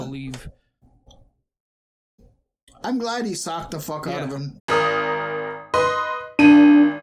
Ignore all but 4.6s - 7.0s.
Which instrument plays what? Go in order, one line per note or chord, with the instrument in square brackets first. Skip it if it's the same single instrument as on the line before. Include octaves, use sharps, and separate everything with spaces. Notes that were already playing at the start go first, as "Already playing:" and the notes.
[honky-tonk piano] G#1 A#4 D#6
B4 D#5 C6
[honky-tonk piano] G#1 D#7 [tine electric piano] D4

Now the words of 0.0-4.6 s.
to leave. I'm glad he socked the fuck out of him.